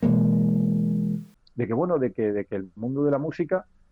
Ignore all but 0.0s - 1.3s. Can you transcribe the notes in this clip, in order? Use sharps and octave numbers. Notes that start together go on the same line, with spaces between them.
B2 E3 G#3 A#3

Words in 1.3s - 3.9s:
de que bueno, de que, de que el mundo de la música